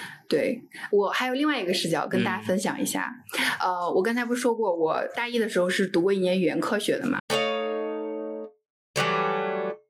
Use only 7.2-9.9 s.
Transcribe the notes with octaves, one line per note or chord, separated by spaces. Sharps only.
A3 D#4 C#5 F5
E3 F#3 G3 A3